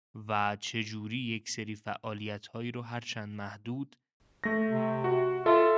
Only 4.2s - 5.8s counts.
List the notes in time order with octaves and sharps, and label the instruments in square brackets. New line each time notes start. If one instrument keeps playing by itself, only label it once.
[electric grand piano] A3 A#6
[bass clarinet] C3
[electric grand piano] F#4
[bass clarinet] F4 [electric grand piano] A4 E5